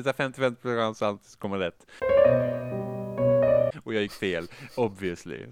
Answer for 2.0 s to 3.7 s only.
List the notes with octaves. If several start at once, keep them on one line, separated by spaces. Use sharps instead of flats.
C5
C#5
D5
B2 D#5
G3
B2 C#5
D#5
D5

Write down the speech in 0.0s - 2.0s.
Det är så här 55% chans att komma rätt.